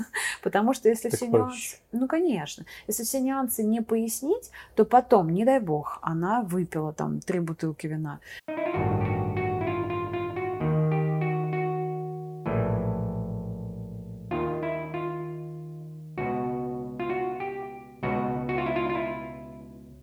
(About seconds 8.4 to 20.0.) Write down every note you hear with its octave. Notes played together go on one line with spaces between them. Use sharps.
D#4
E4
F4
A1 G2 D#3 F#4
G4
F#4
F#4
E4
F4
F4
F4
F#4
D#2 D#3
G4
F#4
F#4
A#1 A2 E3
D#2 D#3 F4
E4
F4
C#2 B2 F#4
F4
F#4
G4
C#2 B2 F#4
F#4
F4
E4
F4
F4
E4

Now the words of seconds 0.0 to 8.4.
Потому что если так все проще. нюансы... Ну, конечно. Если все нюансы не пояснить, то потом, не дай бог, она выпила там три бутылки вина,